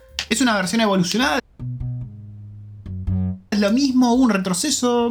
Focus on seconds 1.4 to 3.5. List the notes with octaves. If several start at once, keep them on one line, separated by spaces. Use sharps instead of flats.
B2
B2
G#2
F#2
F#2